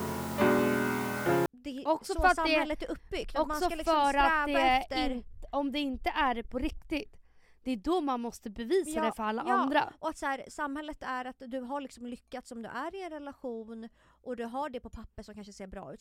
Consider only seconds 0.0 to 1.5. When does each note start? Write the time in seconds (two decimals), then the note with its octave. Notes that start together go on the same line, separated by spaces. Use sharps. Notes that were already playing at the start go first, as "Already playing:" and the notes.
Already playing: F1 F2 C#3 F#3 A3
0.38 B1 B2 G#3 D4
1.26 C#3 F3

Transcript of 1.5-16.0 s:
det är Också så för att det- samhället är uppbyggt. Att man Också ska liksom för att det efter... inte, om det inte är det på riktigt, det är då man måste bevisa Ja, det för alla ja. andra. Och att så här, samhället är att du har liksom lyckats som du är i en relation och du har det på papper som kanske ser bra ut.